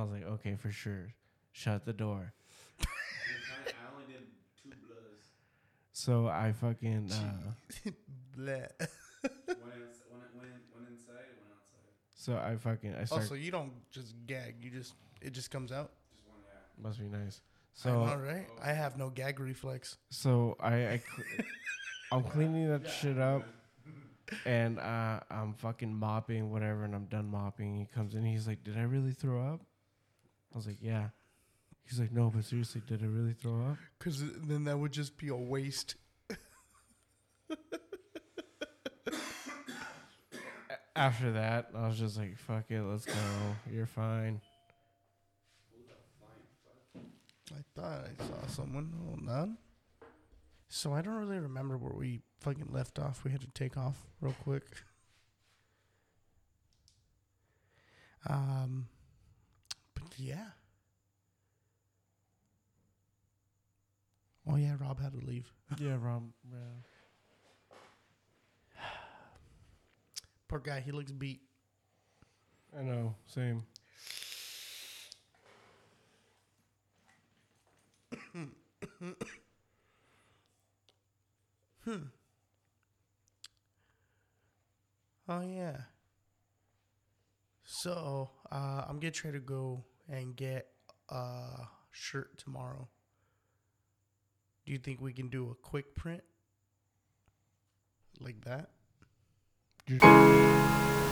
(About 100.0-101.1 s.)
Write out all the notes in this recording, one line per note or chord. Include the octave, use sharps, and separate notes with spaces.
C#3 E3 G#3 G#5 C6 C#7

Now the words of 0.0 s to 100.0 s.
was like, okay, for sure. Shut the door. I only did two bloods. So I fucking, uh, Bleh. Went, in, went, went, went inside, went outside. so I fucking, I started, Also, you don't just gag. You just it just comes out. Just one, yeah. must be nice. So, So all right, I have no gag reflex. So I, I cl- I'm cleaning that shit up, and uh, I'm fucking mopping whatever, and I'm done mopping. He comes in, he's like, "Did I really throw up?" I was like, "Yeah." He's like, "No, but seriously, did I really throw up?" Because then that would just be a waste. After that, I was just like, "Fuck it, let's go. You're fine." Who the flying fuck? I thought I saw someone. Hold on. So I don't really remember where we fucking left off. We had to take off real quick. Um, but yeah. Oh yeah, Rob had to leave. yeah, Rob. Yeah. Poor guy. He looks beat. I know. Same. Oh yeah. So uh, I'm gonna try to go and get a shirt tomorrow. Do you think we can do a quick print like that? You're